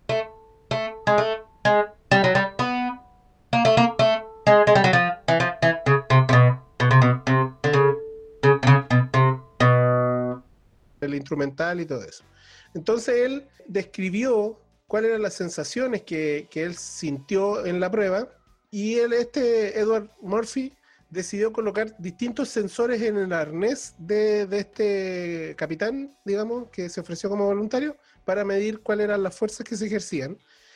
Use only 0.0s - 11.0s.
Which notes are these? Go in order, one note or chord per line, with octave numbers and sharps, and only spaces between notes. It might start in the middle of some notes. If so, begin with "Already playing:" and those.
A3
A3
G#3
A3
G#3
G3
F#3
G3
B3
A#3
A3
A#3
A3
G#3
G#3
G3
F#3
F3
E3
F3
E3
C#3
C3
C3
B2
B2
C3
B2
C3
D3
C#3
C#3
C3
C#3
B2
C3
B2